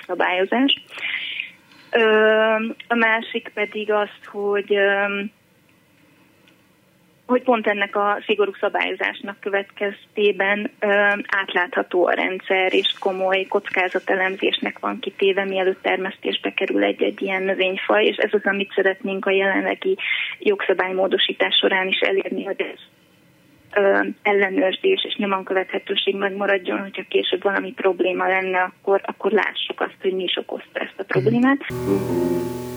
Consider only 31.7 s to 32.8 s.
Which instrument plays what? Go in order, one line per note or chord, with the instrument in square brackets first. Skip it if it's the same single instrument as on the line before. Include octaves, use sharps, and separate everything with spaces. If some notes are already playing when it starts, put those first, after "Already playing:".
Already playing: [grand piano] E2 B2
[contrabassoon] G2
[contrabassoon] F2 [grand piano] B2